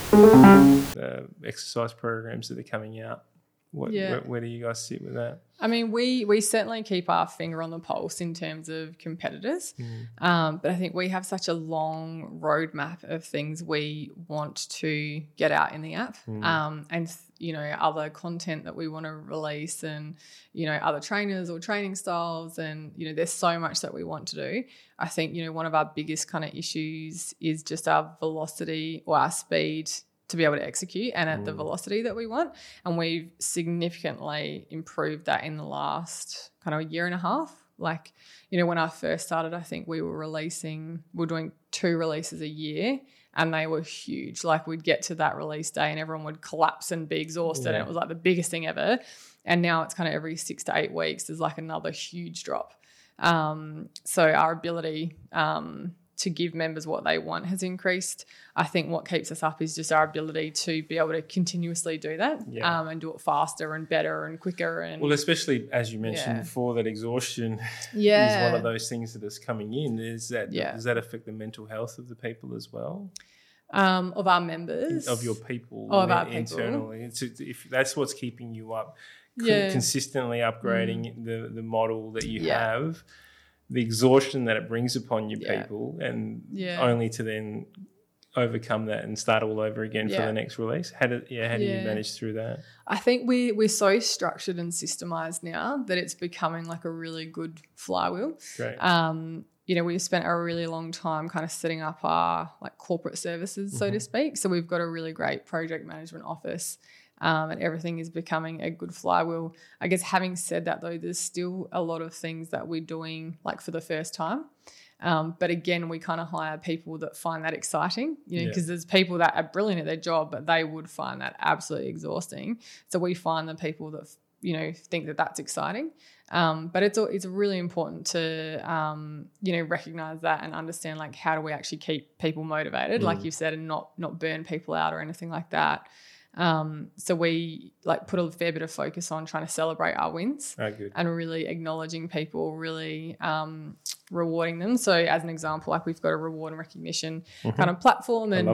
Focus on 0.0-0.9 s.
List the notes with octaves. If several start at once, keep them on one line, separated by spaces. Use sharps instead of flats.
G#3
A3
C3
G3
C#3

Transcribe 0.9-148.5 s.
uh, exercise programs that are coming out. What, Yeah. where, where do you guys sit with that? I mean, we we certainly keep our finger on the pulse in terms of competitors, um, but I think we have such a long roadmap of things we want to get out in the app, um, and you know other content that we want to release, and you know other trainers or training styles, and you know there's so much that we want to do. I think you know one of our biggest kind of issues is just our velocity or our speed to be able to execute and at the velocity that we want. And we've significantly improved that in the last kind of a year and a half. Like, you know, when I first started, I think we were releasing, we were doing two releases a year and they were huge. Like, we'd get to that release day and everyone would collapse and be exhausted. And it was like the biggest thing ever. And now it's kind of every six to eight weeks, there's like another huge drop. Um, so our ability um, to give members what they want has increased. I think what keeps us up is just our ability to be able to continuously do that Yeah. um, and do it faster and better and quicker. And Well, especially as you mentioned Yeah. before, that exhaustion Yeah. is one of those things that is coming in. Is that does that affect the mental health of the people as well? um, of our members, of your people Oh, of our in- people. internally. It's, if that's what's keeping you up. Mm. consistently upgrading the the model that you have, the exhaustion that it brings upon you Yeah. people, and Yeah. only to then overcome that and start all over again for the next release. How did yeah? How do you manage through that? I think we we're so structured and systemized now that it's becoming like a really good flywheel. Great. um, you know, we've spent a really long time kind of setting up our like corporate services, so to speak. So we've got a really great project management office. Um, and everything is becoming a good flywheel. I guess having said that though, there's still a lot of things that we're doing like for the first time. Um, but again, we kind of hire people that find that exciting, you know, Yeah. because there's people that are brilliant at their job, but they would find that absolutely exhausting. So we find the people that you know think that that's exciting. Um, but it's it's really important to um, you know recognize that and understand like how do we actually keep people motivated, like you said, and not not burn people out or anything like that. Um, so we like put a fair bit of focus on trying to celebrate our wins Oh, and really acknowledging people, really um, rewarding them. So, as an example, like we've got a reward and recognition kind of platform, and